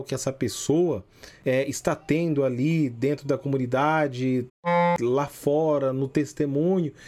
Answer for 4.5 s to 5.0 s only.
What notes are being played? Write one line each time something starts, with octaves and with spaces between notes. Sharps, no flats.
F3